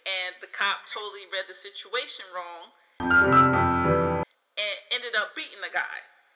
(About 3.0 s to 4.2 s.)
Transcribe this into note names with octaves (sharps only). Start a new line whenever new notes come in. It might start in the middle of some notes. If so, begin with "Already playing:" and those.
Already playing: F2 G6
F6
C3 G3
E6
F2
E3 G3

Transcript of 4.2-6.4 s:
and ended up beating the guy.